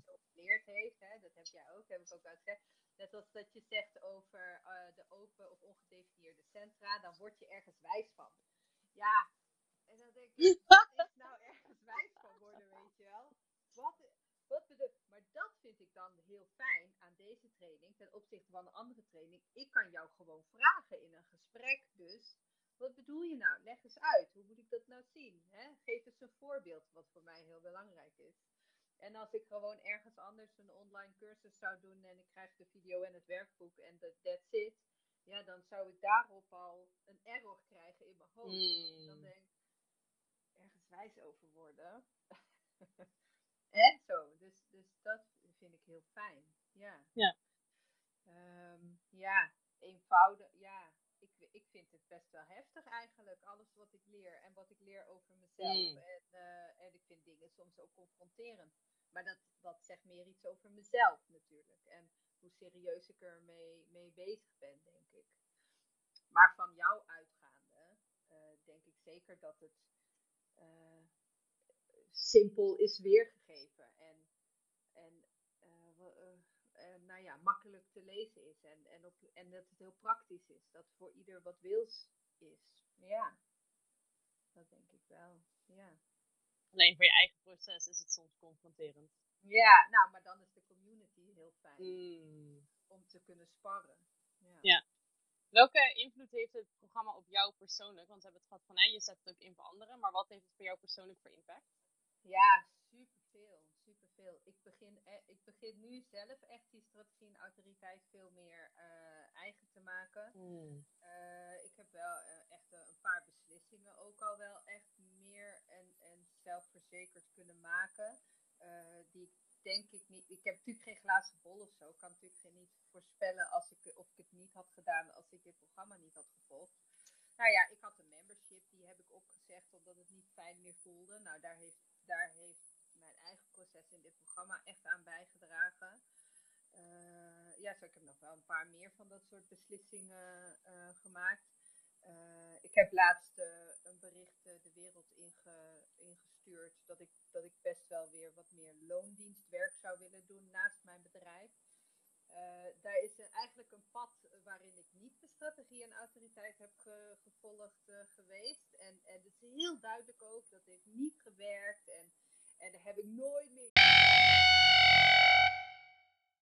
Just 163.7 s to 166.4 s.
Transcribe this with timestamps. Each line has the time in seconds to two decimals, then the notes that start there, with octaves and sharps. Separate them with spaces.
163.77 F#5 G5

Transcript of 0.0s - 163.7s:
zo geleerd heeft. Hè, dat heb jij ook, heb ik ook uitgezegd. Net als dat je zegt over uh, de open of ongedefinieerde centra, dan word je ergens wijs van. Ja, en dan denk ik, wat is nou ergens wijs van worden, weet je wel? Wat, wat bedoel, maar dat vind ik dan heel fijn aan deze training ten opzichte van de andere training. Ik kan jou gewoon vragen in een gesprek dus. Wat bedoel je nou? Leg eens uit. Hoe moet ik dat nou zien? Hè? Geef eens een voorbeeld, wat voor mij heel belangrijk is. En als ik gewoon ergens anders een online cursus zou doen en ik krijg de video en het werkboek en dat that's it. Ja, dan zou ik daarop al een error krijgen in mijn hoofd. Hmm. Dan denk ik, ergens wijs over worden. En zo. Dus, dus dat vind ik heel fijn. Ja. Ja. Um, ja, eenvoudig. Ja, ik, ik vind het best wel heftig eigenlijk. Alles wat ik leer en wat ik leer over mezelf. Mm. En, uh, en ik vind dingen soms ook confronterend. Maar dat, dat zegt meer iets over mezelf natuurlijk. En hoe serieus ik ermee mee bezig ben, denk ik. Maar van jou uitgaande, uh, denk ik zeker dat het uh, simpel is weergegeven. En, en uh, nou ja, makkelijk te lezen is. En, en, op, en dat het heel praktisch is. Dat voor ieder wat wils is. Ja, dat denk ik wel. Ja. Alleen voor je eigen proces is het soms confronterend. Ja, nou, maar dan is de community heel fijn. Mm. Om te kunnen sparren. Ja. ja. Welke invloed heeft het programma op jou persoonlijk? Want we hebben het gehad van, hè, je zet het ook in voor anderen. Maar wat heeft het voor jou persoonlijk voor impact? Ja, superveel. Superveel. Ik begin, eh, ik begin nu zelf echt die strategie en autoriteit veel meer eh, eigen te maken. Hmm. Eh, ik heb wel echt een paar beslissingen ook al wel echt meer en, en zelfverzekerd kunnen maken. die ik denk ik niet. Ik heb natuurlijk geen glazen bol of zo. Ik kan natuurlijk geen niet voorspellen als ik, of ik het niet had gedaan als ik dit programma niet had gevolgd. Nou ja, ik had een membership, die heb ik opgezegd omdat het niet fijn meer voelde. Nou, daar heeft, daar heeft mijn eigen proces in dit programma echt aan bijgedragen. Eh, ja, zo ik heb nog wel een paar meer van dat soort beslissingen eh, gemaakt. Eh, ik heb laatst een bericht de wereld inge, ingestuurd dat ik, dat ik best wel weer wat meer loondienstwerk zou willen doen naast mijn bedrijf. Daar is eigenlijk een pad waarin ik niet de strategie en autoriteit heb ge- gevolgd geweest. En, en het is heel duidelijk ook, dat heeft niet gewerkt. En, en daar heb ik nooit meer